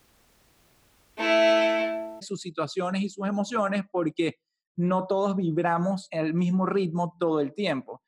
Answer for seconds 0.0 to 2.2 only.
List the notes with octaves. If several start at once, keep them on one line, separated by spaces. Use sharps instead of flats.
A3 E4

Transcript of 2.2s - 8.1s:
sus situaciones y sus emociones porque no todos vibramos el mismo ritmo todo el tiempo.